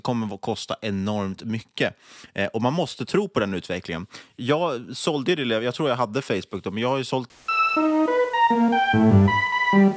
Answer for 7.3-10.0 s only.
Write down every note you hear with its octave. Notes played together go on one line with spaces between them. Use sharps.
E6
D#4
B4
A#5
A#3
G5
A2
G2
B5
B5
G3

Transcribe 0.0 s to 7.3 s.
kommer att kosta enormt mycket. Eh, och man måste tro på den utvecklingen. Jag sålde det lilla, jag tror jag hade Facebook då, men jag har ju sålt